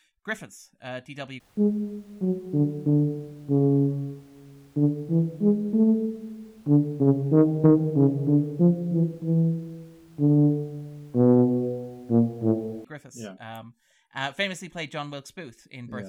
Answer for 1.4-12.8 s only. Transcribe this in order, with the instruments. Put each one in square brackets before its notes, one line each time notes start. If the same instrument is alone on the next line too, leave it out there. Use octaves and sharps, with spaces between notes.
[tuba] G#3
F#3
D3
D3
C#3
D3
E3
G#3
A3
D3
C#3
D#3
D#3
C#3
D3
F3
E3
E3
D3
B2
A#2
A2